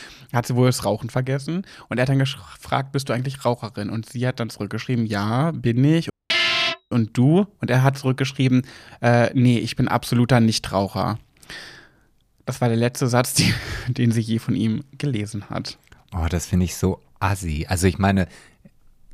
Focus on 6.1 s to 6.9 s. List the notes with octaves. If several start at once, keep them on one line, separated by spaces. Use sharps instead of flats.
E4 F4